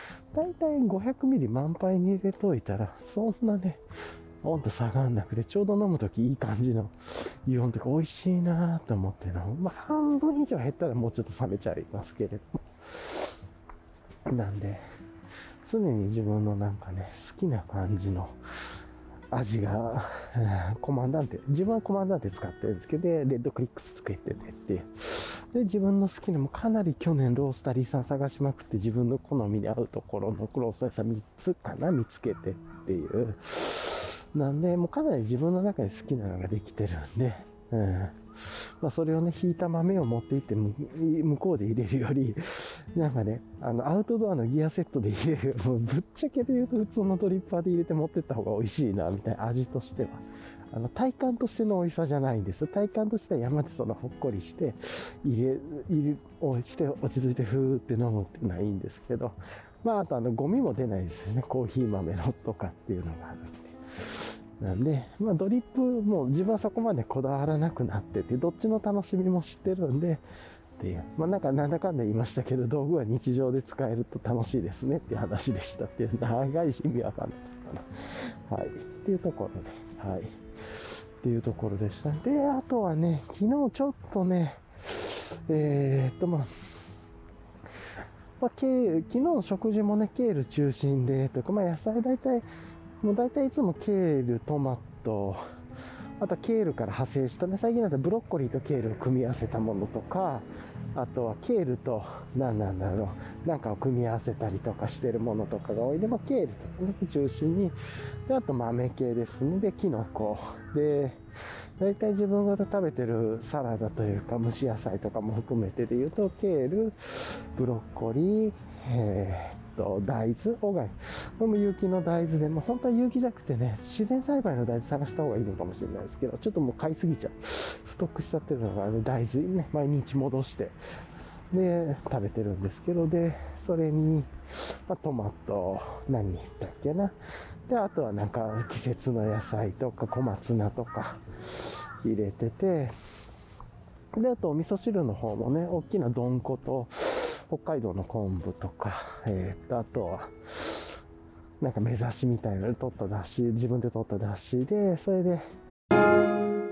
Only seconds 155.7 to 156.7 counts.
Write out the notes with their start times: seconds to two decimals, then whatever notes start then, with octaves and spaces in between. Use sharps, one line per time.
155.91 G#3 F4 G#4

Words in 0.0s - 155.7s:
大体500ミリ満杯に入れといたら、そんなね、温度下がんなくて、ちょうど飲むときいい感じのイオンとか美味しいなと思っての。まあ、半分以上減ったらもうちょっと冷めちゃいますけれども。なんで、常に自分のなんかね、好きな感じの味が、コマンダンテ、自分はコマンダンテ使ってるんですけど、レッドクリックスつけててっていう。で、自分の好きなもかなり去年ロースタリーさん探しまくって自分の好みに合うところのクロースタリーさん3つかな見つけてっ ていう。なんで、もうかなり自分の中で好きなのができてるんで、うん。まあ、それをね、引いた豆を持っていって向こうで入れるより、なんかね、あの、アウトドアのギアセットで入れるより、 ぶっちゃけで言うと普通のドリッパーで入れて持ってった方が美味しいな、みたいな味としては。あの、体感としての美味しさじゃないんです。体感としては山でそのほっこりして、入れ、入れ、をして落ち着いてふーって飲むっていうのはいいんですけど、まあ、あとあの、ゴミも出ないですね。コーヒー豆のとかっていうのがあるんで。なんで、まあ、ドリップも自分はそこまでこだわらなくなってて、どっちの楽しみも知ってるんで、っていう。まあ、なんかなんだかんだ言いましたけど、道具は日常で使えると楽しいですねっていう話でしたっていう、長いし意味わかんなかったな。はい。っていうところで、はい。っていうところでした。で、あとはね、昨日ちょっとね、えー、っと、まあ、まあ、ケール、昨日の食事もね、ケール中心で、とか、まあ、野菜大体、もう大体いつもケール、トマト、あとはケールから派生したね、最近だとブロッコリーとケールを組み合わせたものとか、あとはケールと、何なんだろう、なんかを組み合わせたりとかしてるものとかが多い。で、まあ、ケールとかね、中心に、で、あと豆系ですね。で、キノコ。で、大体自分が食べてるサラダというか蒸し野菜とかも含めてで言うと、ケール、ブロッコリー、えー、っと、大豆、オーガニこれも有機の大豆で、まあ、本当は有機じゃなくてね、自然栽培の大豆探した方がいいのかもしれないですけど、ちょっともう買いすぎちゃう。ストックしちゃってるのが、ね、大豆ね、毎日戻して、で、食べてるんですけど、で、それに、まあ、トマト、何言ったっけな？で、あとはなんか季節の野菜とか小松菜とか入れてて、で、あとお味噌汁の方もね、大きな丼粉と、北海道の昆布とか、えー、っと、あとは、なんか目指しみたいなの取った出汁、自分で取った出汁で、それで